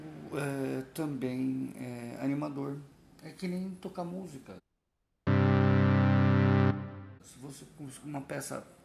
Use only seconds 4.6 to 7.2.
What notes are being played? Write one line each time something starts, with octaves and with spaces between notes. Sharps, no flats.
G2 C3